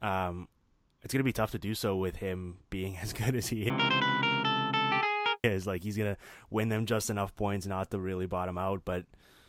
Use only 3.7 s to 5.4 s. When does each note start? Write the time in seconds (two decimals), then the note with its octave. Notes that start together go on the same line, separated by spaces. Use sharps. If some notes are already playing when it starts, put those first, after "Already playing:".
Already playing: C#2 C3 E3
3.79 A#4
3.90 C5
4.02 B4
4.23 A#4
4.45 A4
4.74 A4
4.92 G4
5.03 G#4
5.26 A#4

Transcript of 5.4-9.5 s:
is. Like, he's going to win them just enough points not to really bottom out, but